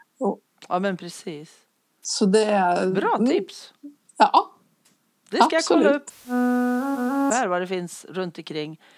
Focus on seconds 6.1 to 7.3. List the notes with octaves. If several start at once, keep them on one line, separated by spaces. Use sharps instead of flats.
B3
C#4
B3
C#4